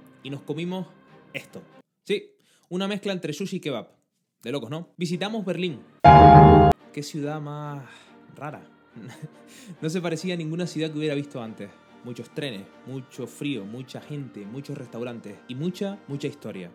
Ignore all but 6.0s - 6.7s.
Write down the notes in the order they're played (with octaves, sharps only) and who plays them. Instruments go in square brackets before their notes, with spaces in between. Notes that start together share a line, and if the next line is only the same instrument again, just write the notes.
[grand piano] D#2 F5 G#5
D#3 G#3
D#2
D#3 G#3